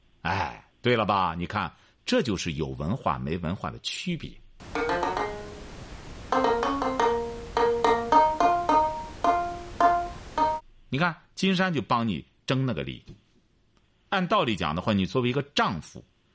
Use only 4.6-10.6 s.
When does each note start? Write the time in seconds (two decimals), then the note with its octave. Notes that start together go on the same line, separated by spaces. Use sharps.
4.75 D#3
4.89 F3
5.03 F#3
5.17 G#3
6.32 C4
6.44 A#3
6.63 C#4
6.82 C4
7.00 A#3
7.57 A#3
7.84 A#3
8.12 D#4
8.40 F4
8.69 D#4
9.24 F4
9.80 F4
10.38 D#4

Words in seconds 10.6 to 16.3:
你看，金山就帮你争那个理。按道理讲的话，你作为一个丈夫，